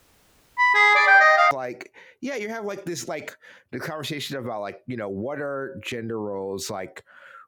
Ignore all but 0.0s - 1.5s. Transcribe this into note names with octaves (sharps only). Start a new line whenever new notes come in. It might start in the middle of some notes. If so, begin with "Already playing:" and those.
B5
G#4
D5
G5
D#5
F5